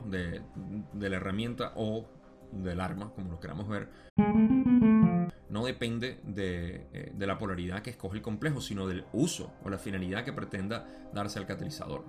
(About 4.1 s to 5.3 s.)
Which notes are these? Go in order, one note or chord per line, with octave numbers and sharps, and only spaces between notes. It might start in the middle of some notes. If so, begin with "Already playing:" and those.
G#3
A3
C4
B3
A3
F3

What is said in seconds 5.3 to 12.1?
no depende de, eh, de, la polaridad que escoge el complejo, sino del uso o la finalidad que pretenda darse al catalizador.